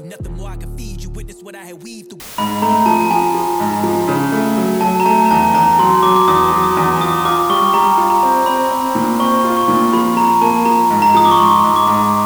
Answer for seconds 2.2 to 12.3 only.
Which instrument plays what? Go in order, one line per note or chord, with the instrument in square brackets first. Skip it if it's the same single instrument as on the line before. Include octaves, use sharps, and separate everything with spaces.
[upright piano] G#2 [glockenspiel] B5
[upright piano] A3 [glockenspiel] A#5
[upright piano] F3 [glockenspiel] A5
[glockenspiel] A5
[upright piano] F3 [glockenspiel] G#5
[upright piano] F3
G#2
F3
C#3
A3
F#3
[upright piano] F#3 [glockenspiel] A5
[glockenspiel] A#5
[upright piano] A3 [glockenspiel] A5
[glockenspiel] A#5
[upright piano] E2 [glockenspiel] A5
[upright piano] E2 [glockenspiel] A#5
[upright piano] F#3 [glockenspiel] C6
[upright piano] F#3 [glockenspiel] D6
[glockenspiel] D6
[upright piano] E2 [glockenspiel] D#6
[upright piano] F#3
[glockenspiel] D#6
[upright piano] E2
[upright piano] F4 [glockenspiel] D#6
[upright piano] F4 [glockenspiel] D6
[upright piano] G3 [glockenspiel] C#6
[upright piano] G3 [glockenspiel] A#5
[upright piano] F4
[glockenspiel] A#5
[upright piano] C4
[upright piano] C4 [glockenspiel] B5
[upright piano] C4
A#2
[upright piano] C4 [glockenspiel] C#6
[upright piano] F4
[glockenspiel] C#6
[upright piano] A#2
[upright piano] F3 [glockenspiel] B5
[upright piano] F3 [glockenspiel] A#5
[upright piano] A#3 [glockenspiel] A5
[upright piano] F3 [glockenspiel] A#5
[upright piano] G#2
[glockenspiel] A#5
[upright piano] F3 [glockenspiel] D#6
[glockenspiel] D6
C#6
[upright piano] G#2 [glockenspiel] C6
[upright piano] G#2
[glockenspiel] D6
[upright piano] G#2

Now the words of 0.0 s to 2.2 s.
Nothing more I can feed you. Witness what I had weaved through.